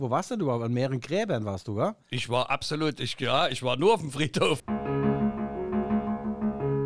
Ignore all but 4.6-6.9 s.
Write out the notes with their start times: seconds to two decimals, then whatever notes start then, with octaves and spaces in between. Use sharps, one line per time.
4.68 C#2
4.85 C#3
5.03 C#2
5.21 C#2
5.38 C#2
5.55 F#3
5.72 C#2
5.90 C#2
6.07 C#2
6.24 C#2
6.41 C#2
6.60 C#3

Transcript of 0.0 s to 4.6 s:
Wo warst du denn überhaupt? An mehreren Gräbern warst du, wa? Ich war absolut, ich, ja, ich war nur auf dem Friedhof.